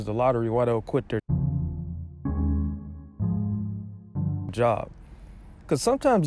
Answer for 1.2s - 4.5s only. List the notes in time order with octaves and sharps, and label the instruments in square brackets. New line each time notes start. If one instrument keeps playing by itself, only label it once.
[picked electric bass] F1 E2 C#3 F3
D#2 D#3 G#3 C#4
G#2 F3 G#3
G2 D3 F3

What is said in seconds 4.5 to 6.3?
job? Because sometimes